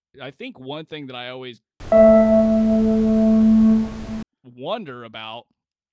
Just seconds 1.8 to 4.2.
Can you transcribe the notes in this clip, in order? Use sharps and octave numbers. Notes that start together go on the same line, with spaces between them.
A3 E5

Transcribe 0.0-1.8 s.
I think one thing that I always